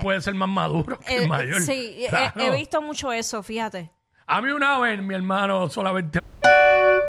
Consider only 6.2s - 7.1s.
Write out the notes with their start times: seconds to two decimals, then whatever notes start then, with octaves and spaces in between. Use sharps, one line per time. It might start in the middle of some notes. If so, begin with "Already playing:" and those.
6.44 F#4 D5